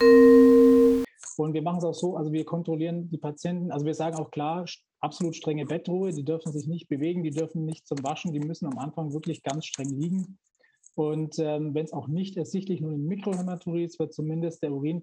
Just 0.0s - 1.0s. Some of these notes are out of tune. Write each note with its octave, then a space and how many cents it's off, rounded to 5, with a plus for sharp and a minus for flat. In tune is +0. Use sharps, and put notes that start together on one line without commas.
C4 +0 A#4 +0